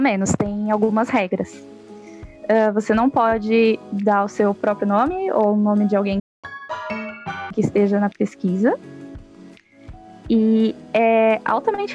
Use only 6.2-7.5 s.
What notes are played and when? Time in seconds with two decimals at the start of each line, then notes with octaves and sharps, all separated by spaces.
6.44 C#6 G#6
6.69 D#5 A#5 B5 D6 F6 G#6
6.90 A3 D#5 C#7 E7
7.09 F6
7.26 F#2 G5 D6 F#6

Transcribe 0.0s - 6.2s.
menos, tem algumas regras. Uh, você não pode dar o seu próprio nome ou o nome de alguém